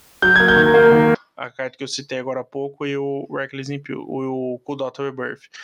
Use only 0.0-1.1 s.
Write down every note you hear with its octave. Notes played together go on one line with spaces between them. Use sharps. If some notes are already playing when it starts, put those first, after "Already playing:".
F#3 G6
A#3 G#6
G6
D#3
A#3
D#3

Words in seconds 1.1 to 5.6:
a carta que eu citei agora há pouco e o Reckless Impulse, o Kudota Rebirth.